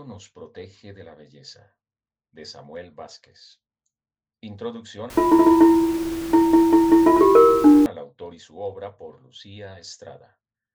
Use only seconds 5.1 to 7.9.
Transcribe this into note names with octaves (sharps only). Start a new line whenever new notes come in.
F4
E4
F4
E4
E4
E4
E4
E4
E4
F4
F4
G4
A#4
D4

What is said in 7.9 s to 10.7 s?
al autor y su obra por Lucía Estrada.